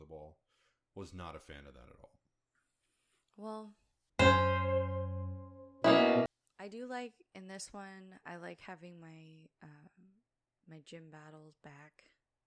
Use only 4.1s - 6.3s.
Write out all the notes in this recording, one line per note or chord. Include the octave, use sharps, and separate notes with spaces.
F#2 C#4 C5
B2 A#3 C#4 E4 D#6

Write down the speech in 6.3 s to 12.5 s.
I do like in this one. I like having my um, my gym battles back